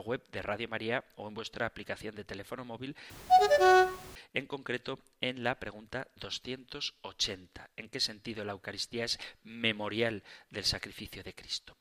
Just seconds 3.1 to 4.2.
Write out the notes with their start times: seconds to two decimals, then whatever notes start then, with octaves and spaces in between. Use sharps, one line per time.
3.30 F#5
3.40 G#4
3.49 D5
3.59 F#4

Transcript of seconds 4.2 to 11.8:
en concreto en la pregunta 280. ¿En qué sentido la Eucaristía es memorial del sacrificio de Cristo?